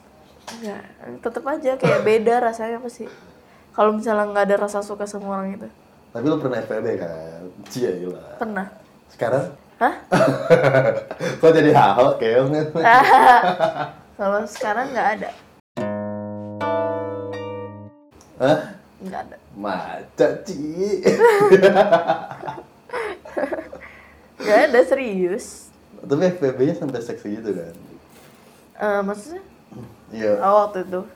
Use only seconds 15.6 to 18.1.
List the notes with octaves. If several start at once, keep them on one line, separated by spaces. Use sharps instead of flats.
E2 G#2
D4 E4 A4 B4
A#5 D6